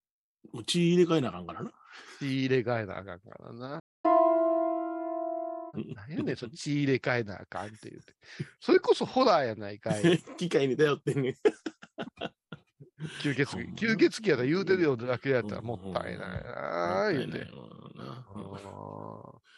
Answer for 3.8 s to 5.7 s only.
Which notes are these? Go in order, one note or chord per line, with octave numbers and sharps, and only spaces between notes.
E4 F4 E5 C6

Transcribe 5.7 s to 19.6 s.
うん何やねん、その血入れ替えなあかんって言って。それこそホラーやないかい。機械に頼ってんねん。吸血鬼。吸血鬼やったら言うてるよだけやったらもったいないなあ言うて。ほんま